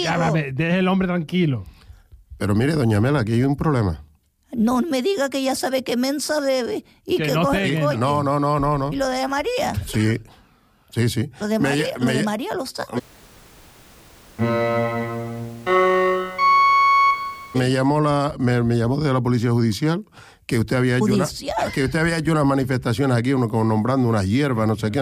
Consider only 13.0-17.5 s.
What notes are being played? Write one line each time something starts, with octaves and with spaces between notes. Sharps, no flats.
A#2
F#3
C#6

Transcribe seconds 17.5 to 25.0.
Me llamó la, me, me llamó de la policía judicial que usted había hecho una, que usted había hecho unas manifestaciones aquí, uno, como nombrando unas hierbas, no sé qué,